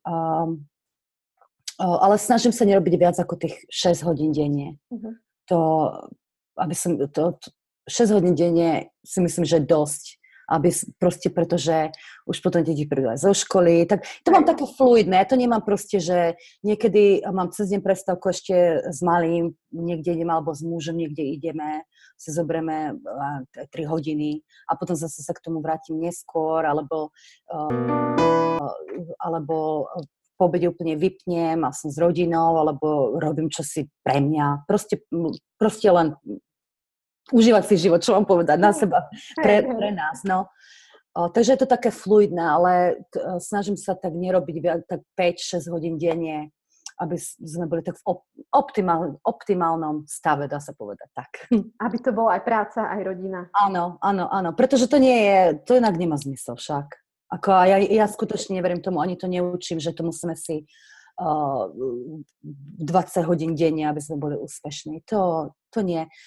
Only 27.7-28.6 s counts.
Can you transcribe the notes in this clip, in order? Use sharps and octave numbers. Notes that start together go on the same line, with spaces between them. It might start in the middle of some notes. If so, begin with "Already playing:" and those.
Already playing: B2 A#3
D4
E3 B4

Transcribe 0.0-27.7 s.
Um, uh, ale snažím sa nerobiť viac ako tých 6 hodín denne. Uh-huh. To, aby som, to, to, 6 hodín denne si myslím, že dosť aby proste, pretože už potom deti prídu aj zo školy, tak to mám také fluidné, ja to nemám proste, že niekedy mám cez deň prestávku ešte s malým, niekde ideme, alebo s mužom niekde ideme, si zoberieme 3 hodiny a potom zase sa k tomu vrátim neskôr, alebo,